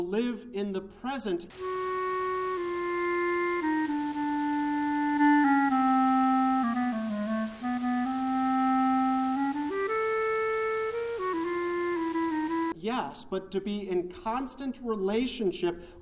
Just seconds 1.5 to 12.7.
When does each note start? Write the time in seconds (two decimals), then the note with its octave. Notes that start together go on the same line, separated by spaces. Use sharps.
1.53 F#4
2.57 F4
3.62 D#4
3.87 D4
4.13 D4
5.18 D4
5.44 C#4
5.70 C4
6.63 A#3
6.75 B3
6.92 A3
7.10 G#3
7.27 A3
7.62 B3
7.79 B3
8.06 C4
9.36 C#4
9.54 D4
9.71 G4
9.88 A4
10.92 A#4
11.19 F#4
11.34 E4
11.45 F4
11.97 E4
12.14 E4
12.31 D#4
12.49 E4